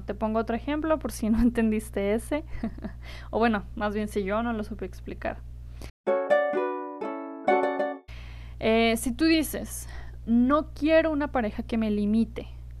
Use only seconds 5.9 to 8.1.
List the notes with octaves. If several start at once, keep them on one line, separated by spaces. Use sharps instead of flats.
C#4 F#4 A4 C#5
D5 F#5
D4 F#4 B4
C#4 E4 A4
C#4 F#4 A4 D5 F#5
D5 F#5
D5 F#5